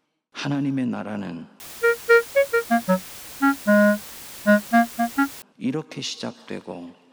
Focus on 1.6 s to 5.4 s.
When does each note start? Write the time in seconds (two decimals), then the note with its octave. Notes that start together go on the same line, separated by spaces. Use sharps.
1.83 A#4
2.10 A#4
2.36 C#5
2.53 A#4
2.71 A#3
2.88 F#3
3.42 C#4
3.67 G#3
4.47 G#3
4.73 A#3
4.99 A#3
5.18 C#4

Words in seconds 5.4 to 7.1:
이렇게 시작되고,